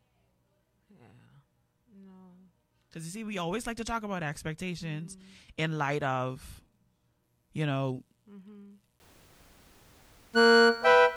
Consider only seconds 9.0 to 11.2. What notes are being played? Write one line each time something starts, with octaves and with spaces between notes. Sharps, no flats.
A#3 F#6
B4 E5 G5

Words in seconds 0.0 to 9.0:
Yeah. No. Because you see, we always like to talk about expectations in light of, you know, Mm-hmm.